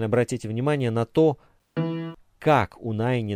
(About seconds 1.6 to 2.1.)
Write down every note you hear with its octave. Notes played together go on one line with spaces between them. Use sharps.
E3